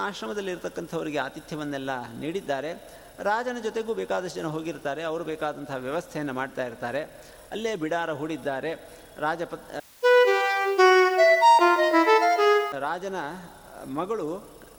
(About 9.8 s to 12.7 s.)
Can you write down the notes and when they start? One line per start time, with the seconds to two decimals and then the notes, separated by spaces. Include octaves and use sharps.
10.03 B4
10.26 G4
10.78 F#4
11.18 E5
11.41 A#5
11.60 F4
11.77 D#5
11.92 E4
12.06 A4
12.21 F5
12.37 G#4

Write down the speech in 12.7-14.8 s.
ರಾಜನ ಮಗಳು